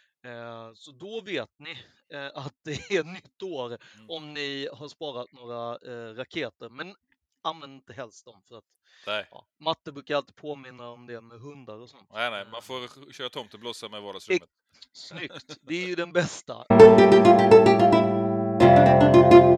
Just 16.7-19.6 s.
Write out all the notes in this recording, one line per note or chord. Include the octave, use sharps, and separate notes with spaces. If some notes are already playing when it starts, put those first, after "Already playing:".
Already playing: A2 G3 A#3
A4
G4
G4
F4
G4
A4
G4
F4
E4
F2 C3 G3 F4
D4
C4
D4
F4
F4